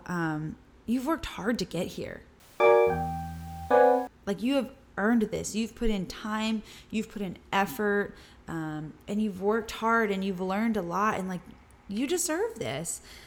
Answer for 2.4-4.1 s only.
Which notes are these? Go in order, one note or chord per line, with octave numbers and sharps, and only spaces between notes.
F#4 A#4 D5 G#5 D6
E2 G5
C4 B4 D5 F#5 G#5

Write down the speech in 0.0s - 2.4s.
Um, you've worked hard to get here.